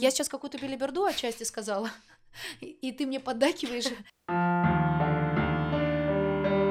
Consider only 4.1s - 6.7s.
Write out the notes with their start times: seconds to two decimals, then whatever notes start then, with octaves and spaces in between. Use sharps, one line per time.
4.28 F3
4.64 D#2
5.00 D3
5.37 D#2
5.72 D4
6.08 G3
6.44 G3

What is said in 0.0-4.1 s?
Я сейчас какую-то белиберду отчасти сказала, и ты мне поддакиваешь